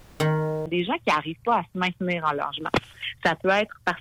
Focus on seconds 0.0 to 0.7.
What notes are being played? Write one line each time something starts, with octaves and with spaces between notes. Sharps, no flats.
D#3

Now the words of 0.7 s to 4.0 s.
des gens qui n'arrivent pas à se maintenir en logement. Ça peut être parce